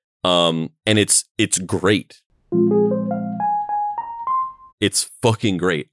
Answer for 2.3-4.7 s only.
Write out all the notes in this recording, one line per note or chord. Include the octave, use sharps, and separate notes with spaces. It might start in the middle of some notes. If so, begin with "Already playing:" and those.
A#2 F3 G#3 C4 F4
G#4
C5
F5
G#5
G#5
A#5
C6